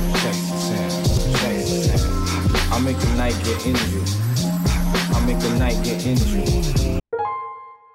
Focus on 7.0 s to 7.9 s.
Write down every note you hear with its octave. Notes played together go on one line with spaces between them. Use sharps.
A#4
G#5
C6